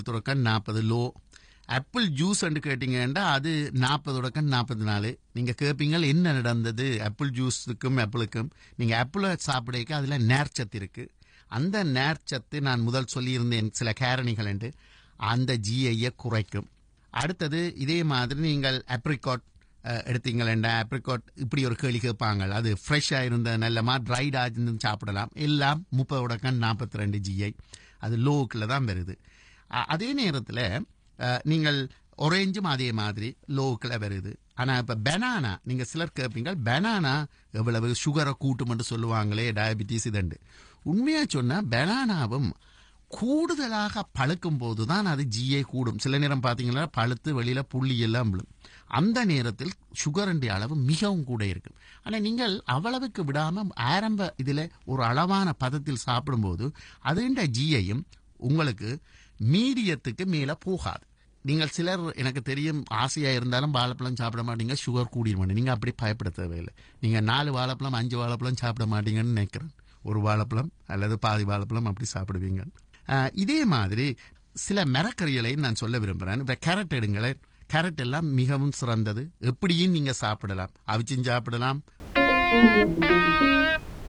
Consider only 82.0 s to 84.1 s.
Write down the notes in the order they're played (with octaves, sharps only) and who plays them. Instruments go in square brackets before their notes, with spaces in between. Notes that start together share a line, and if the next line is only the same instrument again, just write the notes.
[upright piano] C#4 C#5 [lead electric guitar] F4
[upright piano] C4 C5
A#3 A#4
A3 A4
G#3 G#4
D#4
E3 E4
E3 E4
[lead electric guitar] D4
[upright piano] F3 F4 [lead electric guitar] D#4
[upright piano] E3 E4
C#4